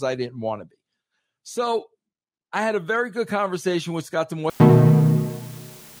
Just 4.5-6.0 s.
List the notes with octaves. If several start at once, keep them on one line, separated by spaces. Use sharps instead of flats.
B2 D#3 A3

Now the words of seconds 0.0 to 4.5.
I didn't want to be. So I had a very good conversation with Scott D'Amore.